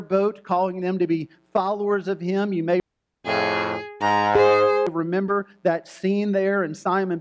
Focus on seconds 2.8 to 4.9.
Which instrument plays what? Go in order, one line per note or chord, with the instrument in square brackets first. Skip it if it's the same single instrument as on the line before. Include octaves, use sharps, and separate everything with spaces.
[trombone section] F2 A2 [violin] G#4
[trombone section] G#2 [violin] A#5
[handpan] G#4 [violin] C5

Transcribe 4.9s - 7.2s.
remember that scene there in Simon